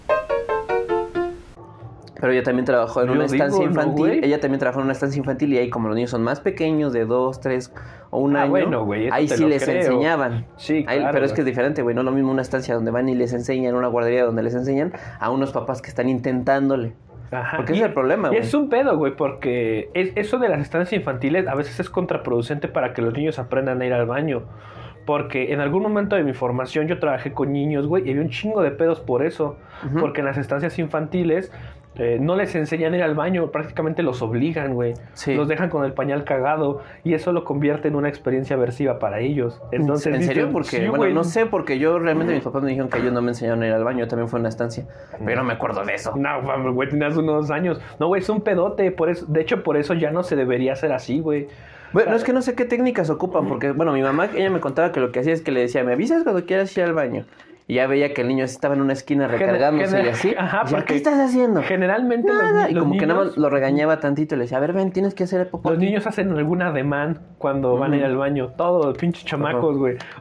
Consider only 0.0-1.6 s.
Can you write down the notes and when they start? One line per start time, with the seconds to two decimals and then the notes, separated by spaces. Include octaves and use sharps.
0.09 C5 D#5
0.29 A#4 C#5
0.49 A4 C5
0.69 F#4 A#4
0.89 F4 A4
1.15 F4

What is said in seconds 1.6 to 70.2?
Pero ella también trabajó en Yo una estancia digo, ¿no, infantil. ella también trabajó en una estancia infantil y ahí como los niños son más pequeños, de dos, tres o un Ah, año, bueno, güey, ahí sí les creo. enseñaban. Sí, Ahí- claro, pero es que es diferente, güey, no es lo mismo una estancia donde van y les enseñan, una guardería donde les enseñan, a unos papás que están intentándole. Ajá. Porque Y- ese es el problema, güey. es un pedo, güey, porque es- eso de las estancias infantiles a veces es contraproducente para que los niños aprendan a ir al baño. Porque en algún momento de mi formación yo trabajé con niños, güey, y había un chingo de pedos por eso. Porque en las estancias infantiles eh, no les enseñan a ir al baño, prácticamente los obligan, güey. Sí. Los dejan con el pañal cagado y eso lo convierte en una experiencia aversiva para ellos. Entonces, ¿En serio? Porque, "Sí, bueno, no sé, porque yo realmente mis papás me dijeron que ellos no me enseñaron a ir al baño, también fue en una estancia. Pero no me acuerdo de eso. No, güey, tenías unos años. No, güey, es un pedote. Por eso, de hecho, por eso ya no se debería hacer así, güey. Bueno, es que no sé qué técnicas ocupan, porque, bueno, mi mamá, ella me contaba que lo que hacía es que le decía, me avisas cuando quieras ir al baño. Y ya veía que el niño estaba en una esquina recargándose y así. Ajá, Y ¿qué estás haciendo? Generalmente los, Nada. ni- Y los como que nada más lo regañaba tantito y le decía, a ver, ven, tienes que hacer popó. los aquí". niños hacen algún ademán cuando van a ir al baño. Todos, pinches chamacos, güey.